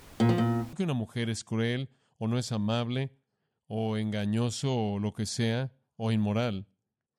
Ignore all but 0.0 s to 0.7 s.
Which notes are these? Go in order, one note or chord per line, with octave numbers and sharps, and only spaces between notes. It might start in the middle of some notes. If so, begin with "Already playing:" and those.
A#2
F3
A#2